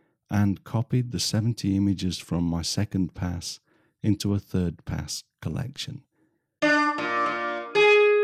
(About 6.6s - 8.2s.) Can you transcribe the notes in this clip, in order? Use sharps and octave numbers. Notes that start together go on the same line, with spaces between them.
D4
A#2
A#2
G#4